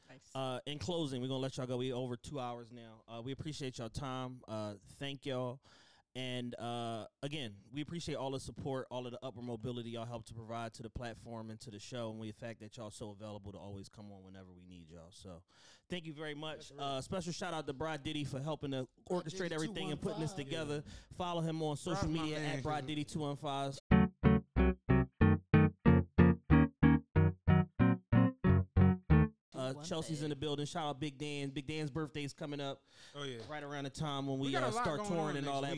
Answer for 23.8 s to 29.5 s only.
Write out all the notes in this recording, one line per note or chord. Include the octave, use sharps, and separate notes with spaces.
D#2 C#3 F#3 A3
D#2 C#3 F#3 A3
C2 C3 F#3
C2 C3 F#3
F#2 D#3 A3
F#2 D#3 A3
F2 C#3 F3 A#3
F2 C#3 F3 A#3
D#2 D#3 A#3 C#4
D#2 D#3 A#3 C#4
F#2 D#3 F#3
F#2 D#3 F#3
A#2 F#3 C4
A#2 F#3 C4
F#2 C#3 F#3
F#2 C#3 F#3
D#2 D#3 A3